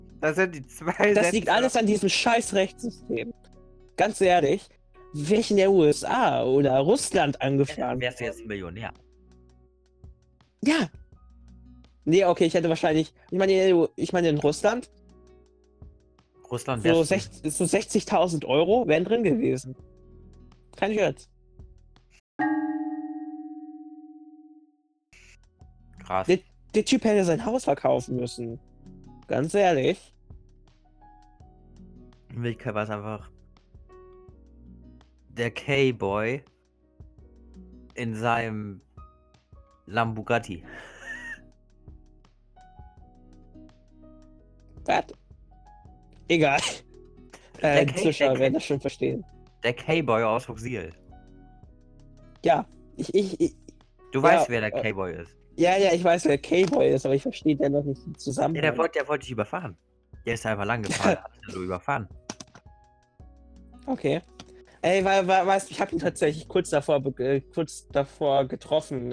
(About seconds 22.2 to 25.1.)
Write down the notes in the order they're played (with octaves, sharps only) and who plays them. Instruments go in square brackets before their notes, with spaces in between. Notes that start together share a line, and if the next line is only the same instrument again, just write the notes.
[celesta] D4 D#4 F#5 A#6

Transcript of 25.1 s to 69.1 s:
krass. Der, der Typ hätte sein Haus verkaufen müssen. Ganz ehrlich. In Wirklichkeit war es einfach der K-Boy in seinem Lamborghini. Was? Egal. Der Äh, K- Zuschauer werden das schon verstehen. Der K-Boy aus Fuxil. Ja, ich, ich, ich Du Ja, weißt, wer der äh, K-Boy ist. Ja, ja, ich weiß, wer K-Boy ist, aber ich verstehe dennoch nicht den Ja, der wollte der wollte dich überfahren. Der ist einfach lang gefahren, hat dich so überfahren. Okay. Ey, weil, weil, weißt du, ich habe ihn tatsächlich kurz davor, äh, kurz davor getroffen,